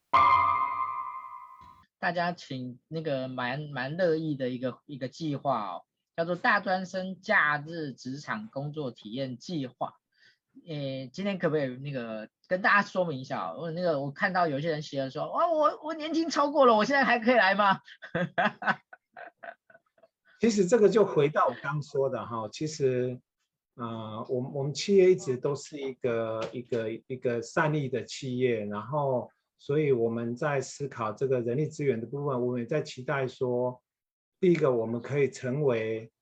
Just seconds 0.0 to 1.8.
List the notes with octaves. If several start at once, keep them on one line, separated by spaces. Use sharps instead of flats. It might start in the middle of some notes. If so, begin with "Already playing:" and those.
B5 C6 D6 D#6 C7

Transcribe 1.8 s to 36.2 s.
大家请那个蛮蛮乐意的一个一个计划哦，叫做大专生假日职场工作体验计划。诶，今天可不可以那个跟大家说明一下？我那个我看到有些人写了说，哇，我我年轻超过了，我现在还可以来吗？其实这个就回到我刚说的哈，其实，呃，我们我们企业一直都是一个一个一个善意的企业，然后，所以我们在思考这个人力资源的部分，我们也在期待说，第一个我们可以成为。